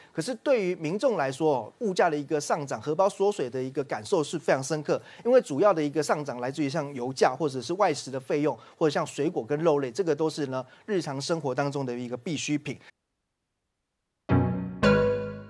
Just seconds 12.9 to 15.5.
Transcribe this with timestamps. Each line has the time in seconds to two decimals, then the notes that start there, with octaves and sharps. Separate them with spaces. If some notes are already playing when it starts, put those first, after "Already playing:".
14.29 C#2 F#2 B2 F#3 C#4
14.82 G#1 G#3 B4 C#5 F6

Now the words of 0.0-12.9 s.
可是对于民众来说哦，物价的一个上涨，荷包缩水的一个感受是非常深刻，因为主要的一个上涨来自于像油价或者是外食的费用，或者像水果跟肉类，这个都是呢日常生活当中的一个必需品。